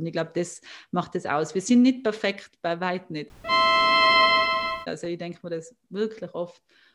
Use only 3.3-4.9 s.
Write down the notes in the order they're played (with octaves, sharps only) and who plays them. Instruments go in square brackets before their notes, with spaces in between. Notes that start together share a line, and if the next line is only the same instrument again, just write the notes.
[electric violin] E5 C6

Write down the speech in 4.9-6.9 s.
Also ich denke mir das wirklich oft.